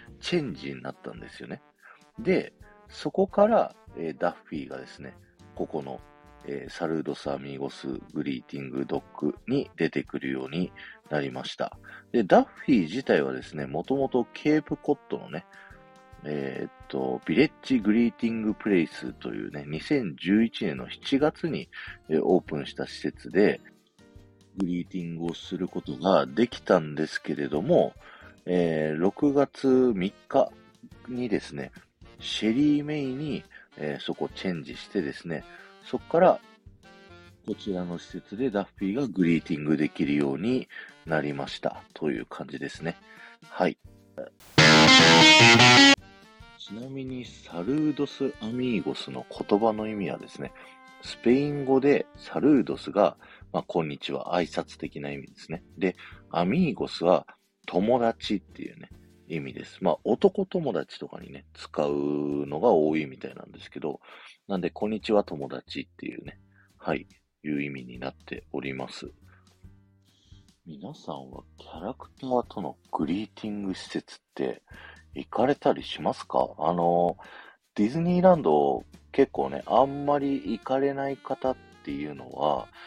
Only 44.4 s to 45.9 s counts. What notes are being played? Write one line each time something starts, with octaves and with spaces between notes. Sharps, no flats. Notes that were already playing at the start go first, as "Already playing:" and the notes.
D#2
C4
E2
D#4
A#2
B2
C#4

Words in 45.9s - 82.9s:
ちなみに、サルードス・アミーゴスの言葉の意味はですね、スペイン語でサルードスが、まあ、こんにちは、挨拶的な意味ですね。で、アミーゴスは友達っていうね、意味です。まあ、男友達とかにね、使うのが多いみたいなんですけど、なんで、こんにちは友達っていうね、はい、いう意味になっております。皆さんはキャラクターとのグリーティング施設って行かれたりしますか？あの、ディズニーランド結構ね、あんまり行かれない方ってっていうのは、